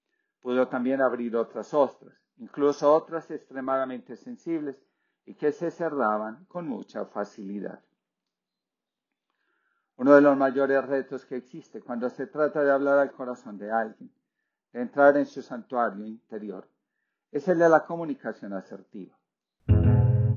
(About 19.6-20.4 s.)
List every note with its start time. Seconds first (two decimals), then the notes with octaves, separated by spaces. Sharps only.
19.69 E2 G#2
19.83 G#2 B2